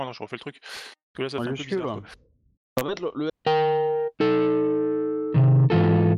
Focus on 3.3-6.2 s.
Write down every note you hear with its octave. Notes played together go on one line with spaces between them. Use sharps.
A#4 G5
D#4 A4
C3 D#3
G#2 E3 F4 A4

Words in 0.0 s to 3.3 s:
attends, je refais le truc. Parce que là ça fait un peu bizarre. hein. quoi. En fait, le, le